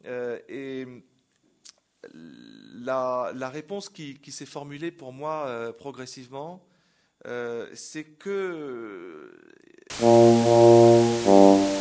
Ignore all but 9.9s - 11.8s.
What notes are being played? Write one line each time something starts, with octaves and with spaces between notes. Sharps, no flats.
A#2
A#2
G2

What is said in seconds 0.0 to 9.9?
Et la, réponse qui, s'est formulée pour moi progressivement, c'est que